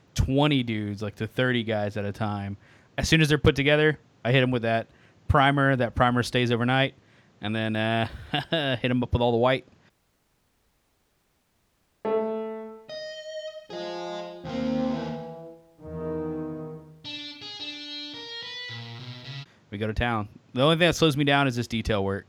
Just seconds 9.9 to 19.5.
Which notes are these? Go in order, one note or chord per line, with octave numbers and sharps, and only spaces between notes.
A3
D#5
F3 G#4 D#5
D#2 A#3 C4
E3
E2 D#3
D4
G#4
D4
A#4
B4
A#2
B2
C#3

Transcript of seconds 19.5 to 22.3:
We go to town. The only thing that slows me down is this detail work.